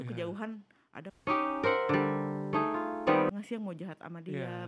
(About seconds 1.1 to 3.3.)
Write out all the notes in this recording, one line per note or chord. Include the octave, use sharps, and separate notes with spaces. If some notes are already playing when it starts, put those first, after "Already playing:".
C#4 D#4 G4
A#4 C5 E5 F#5
D3 G3
A3 D#4 G#4
F4
D#3 G3 B3 C4